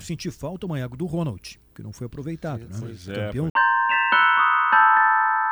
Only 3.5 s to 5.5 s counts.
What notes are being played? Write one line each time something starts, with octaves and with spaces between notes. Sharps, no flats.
A#5 C6 G6 A6
G6 A6 B6 E7 F7
B5 E6 F#6 C#7 G7
C#6 D#6
A5 B5 E6 G6 A6
A6